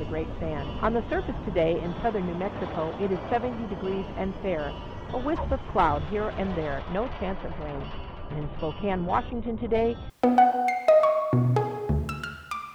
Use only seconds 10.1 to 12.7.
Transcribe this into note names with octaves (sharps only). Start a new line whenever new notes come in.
B3
F#5
C7
D#5
C#6
B2
G#4
D2
E6
F6
D6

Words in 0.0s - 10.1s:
the Great Fan. On the surface today in southern New Mexico, it is 70 degrees and fair. A wisp of cloud here and there, no chance of rain. In Spokane, Washington today,